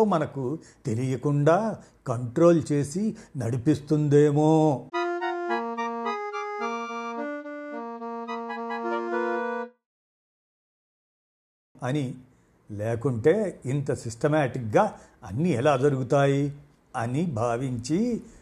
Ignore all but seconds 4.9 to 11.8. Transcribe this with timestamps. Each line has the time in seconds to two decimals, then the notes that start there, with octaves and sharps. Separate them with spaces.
4.94 F4 B5 D#6
5.21 F4 F#5 A#5
5.49 A#3 G#5 B5
5.77 A#3 A#5 D6
6.05 G#4 B5 D#6
6.32 G#4 D6 F6
6.60 A#3 D6 F6
6.88 A#3
7.17 D4
7.44 D4
7.72 A#3
8.00 A#3
8.27 A#3 B5 D#6
8.49 G#5 B5
8.55 A#3
8.70 G#5 B5
8.84 F4
8.91 A#4 D5
9.11 A#3 B4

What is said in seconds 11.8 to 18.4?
అని. లేకుంటే ఇంత సిస్టమేటిక్గా అన్నీ ఎలా జరుగుతాయి అని భావించి